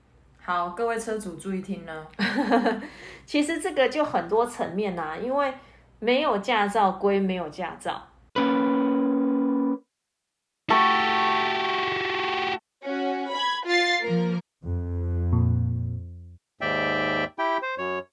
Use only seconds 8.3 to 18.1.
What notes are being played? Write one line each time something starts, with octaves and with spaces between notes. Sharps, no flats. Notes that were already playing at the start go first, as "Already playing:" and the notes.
A#3 C#4 B4
A3 F#4 G4 A4
C#4 F#4
B5 G#6
F4 A6 C7
F3 A#3 A#4
F2
A#2
D#2 G#2 D5 E5 G5
E4 G4 G5
C5
F#2 C#5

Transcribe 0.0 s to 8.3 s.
好，各位车主注意听呢。其实这个就很多层面呐，因为没有驾照归没有驾照，